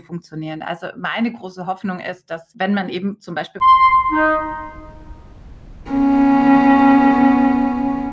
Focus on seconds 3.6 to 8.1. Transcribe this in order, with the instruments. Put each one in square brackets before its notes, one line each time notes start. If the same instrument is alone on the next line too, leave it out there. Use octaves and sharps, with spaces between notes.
[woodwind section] C6
D#4
[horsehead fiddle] B3 C#4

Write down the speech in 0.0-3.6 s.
funktionieren. Also meine große Hoffnung ist, dass wenn man eben zum Beispiel